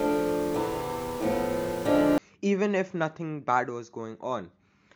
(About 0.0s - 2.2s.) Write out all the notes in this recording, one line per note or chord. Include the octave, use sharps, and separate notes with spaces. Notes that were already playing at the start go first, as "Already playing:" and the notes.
Already playing: F3 A3 D4 A4
E2 C3 E3
A2 F3 B3
D3 F3 G#3 D4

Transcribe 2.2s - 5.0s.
even if nothing bad was going on.